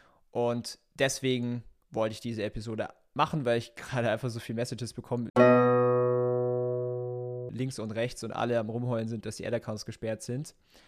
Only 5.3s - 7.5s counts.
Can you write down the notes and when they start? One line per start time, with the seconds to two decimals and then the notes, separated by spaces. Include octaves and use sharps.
5.36 B2 D#5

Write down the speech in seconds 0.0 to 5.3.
Und deswegen wollte ich diese Episode machen, weil ich gerade einfach so viele Messages bekomme,